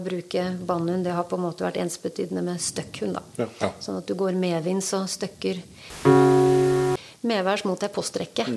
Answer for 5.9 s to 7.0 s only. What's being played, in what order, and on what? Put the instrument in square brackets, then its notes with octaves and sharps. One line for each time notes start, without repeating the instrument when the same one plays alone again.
[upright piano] C#3 [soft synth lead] F#4